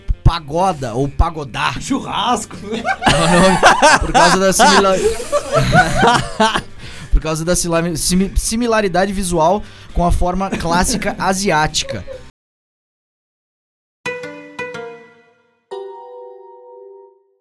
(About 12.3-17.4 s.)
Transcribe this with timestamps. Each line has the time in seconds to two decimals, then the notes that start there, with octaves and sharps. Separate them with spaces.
14.06 B4
14.23 D4
14.59 B4
14.74 A#3
15.71 F#4 G4 B4 A#5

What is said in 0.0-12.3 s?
Pagoda ou Pagodá. Churrasco! É o nome, por causa da similar... por causa da similaridade visual com a forma clássica asiática.